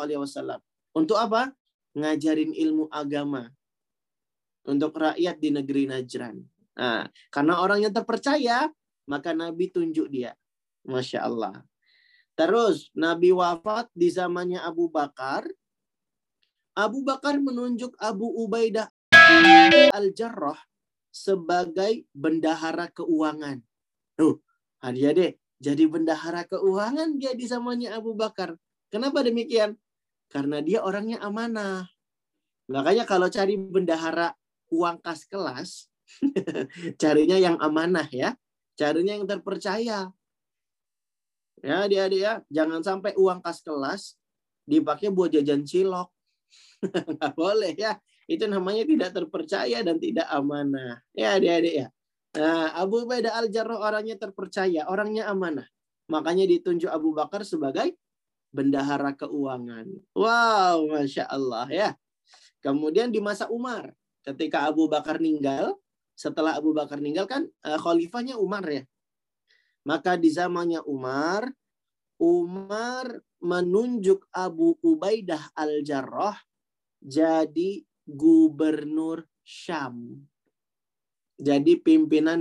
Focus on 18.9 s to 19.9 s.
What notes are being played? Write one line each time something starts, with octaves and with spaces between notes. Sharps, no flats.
F3 B3 F4 E5 G#6
E4
F#3 G5
C4 E4 C#5 D5